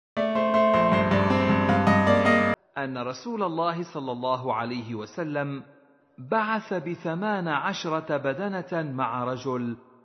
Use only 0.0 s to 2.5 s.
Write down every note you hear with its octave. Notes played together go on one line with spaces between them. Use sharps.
A3 D5
A3 C5
A3 C5
A#1 C5
G2 C5
G2 D5
C4
G2
G2 F5
G2 D#5
A#3 D5
A#3 D#5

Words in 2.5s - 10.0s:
أن رسول الله صلى الله عليه وسلم بعث بثمان عشرة بدنة مع رجل